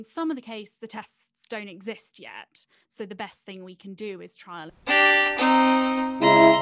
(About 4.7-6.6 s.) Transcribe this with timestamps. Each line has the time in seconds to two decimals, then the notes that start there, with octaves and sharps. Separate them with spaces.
4.87 D4 G4
5.38 C4 D#4
6.21 C#3 G#3 E4 A#5 C6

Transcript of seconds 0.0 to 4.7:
some of the case the tests don't exist yet. So the best thing we can do is trial